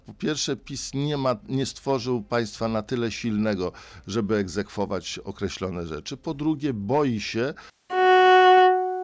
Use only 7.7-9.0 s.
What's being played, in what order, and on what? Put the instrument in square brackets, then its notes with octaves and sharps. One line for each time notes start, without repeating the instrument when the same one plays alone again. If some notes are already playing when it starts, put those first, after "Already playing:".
[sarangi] F#4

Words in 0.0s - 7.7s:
Po pierwsze, PiS nie, ma, nie stworzył państwa na tyle silnego, żeby egzekwować określone rzeczy. Po drugie, boi się